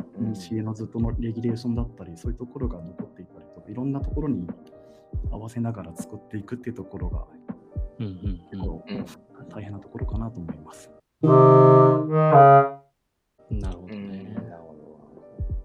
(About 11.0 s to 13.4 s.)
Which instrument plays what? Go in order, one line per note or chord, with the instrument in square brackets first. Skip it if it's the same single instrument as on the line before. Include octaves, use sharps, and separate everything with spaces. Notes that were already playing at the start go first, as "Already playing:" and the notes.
[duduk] C3 [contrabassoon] D#3
[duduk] D#3
C#3